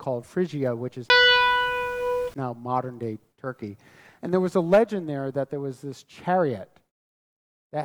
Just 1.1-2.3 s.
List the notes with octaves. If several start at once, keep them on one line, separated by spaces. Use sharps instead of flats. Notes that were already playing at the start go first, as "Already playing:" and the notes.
Already playing: B4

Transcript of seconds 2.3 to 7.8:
now modern day Turkey. And there was a legend there that there was this chariot that